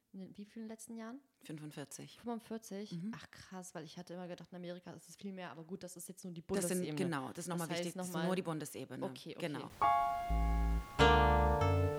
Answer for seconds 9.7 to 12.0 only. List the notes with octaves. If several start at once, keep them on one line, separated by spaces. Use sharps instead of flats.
F5 G#5 C#6
A1
C#2 D3 A#3 D4
F#2 A4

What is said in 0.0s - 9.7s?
In den wie vielen letzten Jahren? 45. 45? Mhm. Ach krass, weil ich hatte immer gedacht, in Amerika ist es viel mehr, aber gut, das ist jetzt nur die Das Bundesebene. sind, genau, das ist nochmal heißt wichtig, das ist nur die Bundesebene. Okay, okay, genau.